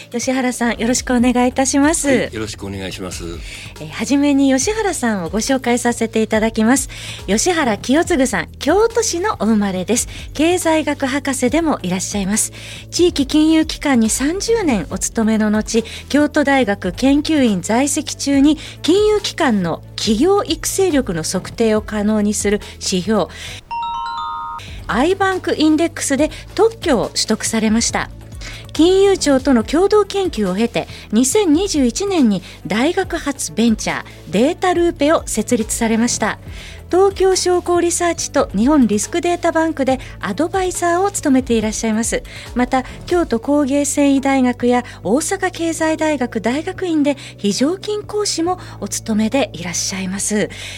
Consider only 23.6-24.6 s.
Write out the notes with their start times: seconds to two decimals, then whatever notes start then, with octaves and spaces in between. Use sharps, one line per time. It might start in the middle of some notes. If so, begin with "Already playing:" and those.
23.71 A#5
23.83 E6
23.94 C6
24.06 F6
24.18 D#6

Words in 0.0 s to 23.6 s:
吉原さんよろしくお願いいたします、はい、よろしくお願いします。えはじめに吉原さんをご紹介させていただきます。吉原清次さん京都市のお生まれです。経済学博士でもいらっしゃいます。地域金融機関に30年お勤めの後京都大学研究員在籍中に金融機関の企業育成力の測定を可能にする指標